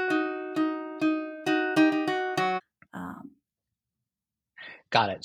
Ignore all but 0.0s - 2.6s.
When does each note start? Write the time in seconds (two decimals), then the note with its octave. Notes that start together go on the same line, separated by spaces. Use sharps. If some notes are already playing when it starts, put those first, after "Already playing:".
Already playing: F#4
0.10 D#4
0.56 D#4
1.01 D#4
1.46 D#4 F#4
1.76 D#4 G4
1.92 D#4
2.07 F#4
2.37 F#3 F#4